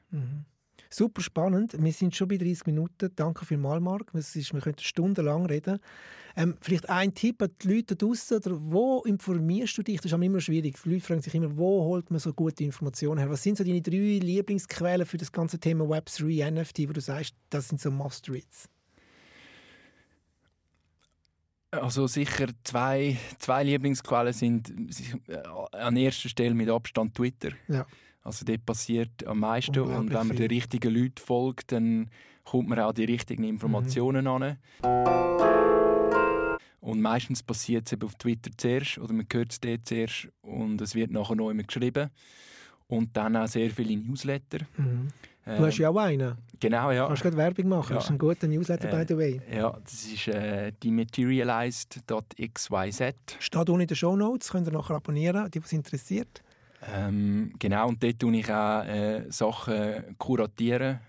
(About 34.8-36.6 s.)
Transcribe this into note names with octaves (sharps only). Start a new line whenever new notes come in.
B2
F3 A5 D6
E3 A3 G#4
A#4 C5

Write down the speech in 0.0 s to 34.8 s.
Mhm. Super spannend. Wir sind schon bei 30 Minuten. Danke vielmals, Marc. ist, wir könnten stundenlang reden. Ähm, vielleicht ein Tipp an die Leute draußen. Oder wo informierst du dich? Das ist immer schwierig. Die Leute fragen sich immer, wo holt man so gute Informationen her? Was sind so deine drei Lieblingsquellen für das ganze Thema Web3, NFT, wo du sagst, das sind so Must-Reads? Also sicher zwei, zwei Lieblingsquellen sind äh, an erster Stelle mit Abstand Twitter. Ja. Also dort passiert am meisten und wenn man den richtigen Leuten folgt, dann kommt man auch die richtigen Informationen mhm. an.